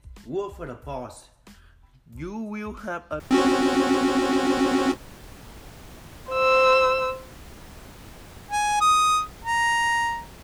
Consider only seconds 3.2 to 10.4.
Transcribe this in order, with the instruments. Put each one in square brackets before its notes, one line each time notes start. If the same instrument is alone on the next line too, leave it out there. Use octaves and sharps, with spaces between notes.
[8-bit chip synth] C4 C#4 F#4
[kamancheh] C5 E6
[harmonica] G#5
D#6
A#5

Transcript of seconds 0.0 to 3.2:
work for the boss, you will have a